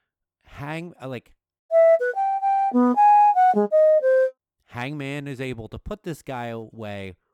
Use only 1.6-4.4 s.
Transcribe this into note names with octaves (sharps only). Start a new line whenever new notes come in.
E5
B4
G5
G5
B3
G#5
F#5
G#3
D#5
C5